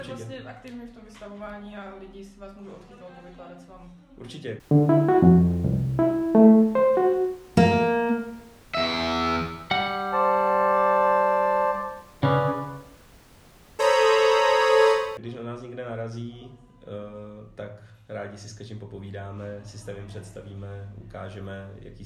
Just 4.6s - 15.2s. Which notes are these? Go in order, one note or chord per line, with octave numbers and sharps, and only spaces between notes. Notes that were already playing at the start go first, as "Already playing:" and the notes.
D3
E4
F#4
F2
C2
E4
A3
C5
F#4
A#3
E2 E5
G3 F#5
C5 D5 A5
C#3 C#4 G#4 B4 D5
A4 C5 C#5 A#5 B5 D#6